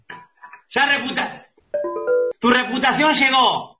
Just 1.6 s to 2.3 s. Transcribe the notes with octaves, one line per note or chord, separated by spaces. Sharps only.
D5
F4
A4
B4